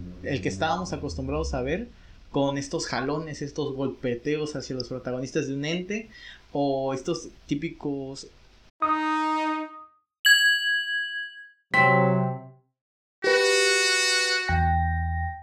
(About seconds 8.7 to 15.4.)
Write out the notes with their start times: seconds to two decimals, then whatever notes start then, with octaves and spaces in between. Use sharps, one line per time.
8.82 D#4 D#6
10.25 G#6 F#7
11.74 C3 F#3 C4 B6
13.24 F#4 G4 B4
14.48 E2 G5 A#6